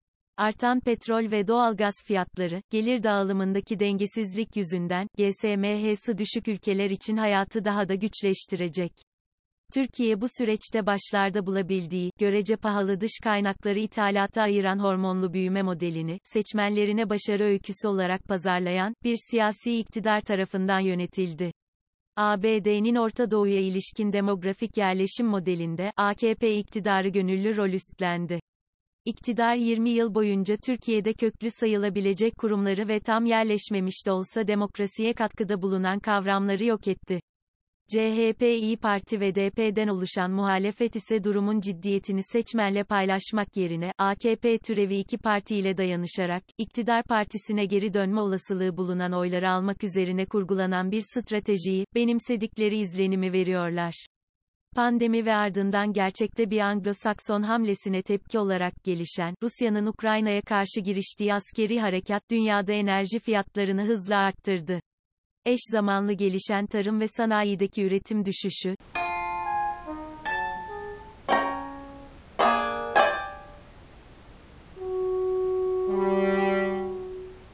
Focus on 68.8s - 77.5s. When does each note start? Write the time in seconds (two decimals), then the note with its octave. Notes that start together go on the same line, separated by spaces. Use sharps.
68.95 F4 A5
69.45 G#5
69.87 D#4
70.26 F#3 A5
70.69 G#4
71.29 C#4 G5 A#5
72.39 A#3 D4 G#4 G#5
72.96 D5 E5 G5 G#5
74.78 F#4
75.88 G3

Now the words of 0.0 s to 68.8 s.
Artan petrol ve doğalgaz fiyatları, gelir dağılımındaki dengesizlik yüzünden, GSMH'sı düşük ülkeler için hayatı daha da güçleştirecek. Türkiye bu süreçte başlarda bulabildiği, görece pahalı dış kaynakları ithalata ayıran hormonlu büyüme modelini, seçmenlerine başarı öyküsü olarak pazarlayan, bir siyasi iktidar tarafından yönetildi. ABD'nin Orta Doğu'ya ilişkin demografik yerleşim modelinde, AKP iktidarı gönüllü rol üstlendi. İktidar 20 yıl boyunca Türkiye'de köklü sayılabilecek kurumları ve tam yerleşmemiş de olsa demokrasiye katkıda bulunan kavramları yok etti. CHP, İyi Parti ve DP'den oluşan muhalefet ise durumun ciddiyetini seçmenle paylaşmak yerine, AKP türevi iki partiyle dayanışarak, iktidar partisine geri dönme olasılığı bulunan oyları almak üzerine kurgulanan bir stratejiyi, benimsedikleri izlenimi veriyorlar. Pandemi ve ardından gerçekte bir Anglo-Sakson hamlesine tepki olarak gelişen, Rusya'nın Ukrayna'ya karşı giriştiği askeri harekat, dünyada enerji fiyatlarını hızla arttırdı. Eş zamanlı gelişen tarım ve sanayideki üretim düşüşü,